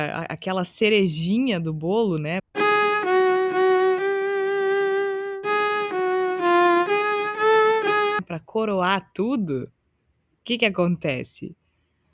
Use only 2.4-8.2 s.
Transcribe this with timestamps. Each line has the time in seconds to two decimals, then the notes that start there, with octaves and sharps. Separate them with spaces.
2.57 G#4
3.05 F#4
3.53 F#4
4.02 G4
5.45 G#4
5.93 F#4
6.41 F4
6.89 G#4
7.37 A4
7.84 G#4